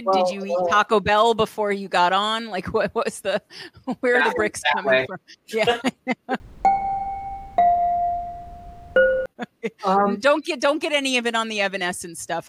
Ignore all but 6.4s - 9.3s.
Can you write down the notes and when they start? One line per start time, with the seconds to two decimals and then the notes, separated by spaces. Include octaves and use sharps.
6.65 G5
7.58 F5
8.96 C5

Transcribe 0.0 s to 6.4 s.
Well, Did you eat well- Taco Bell before you got on? Like, what was the where are the bricks coming way. from? Yeah,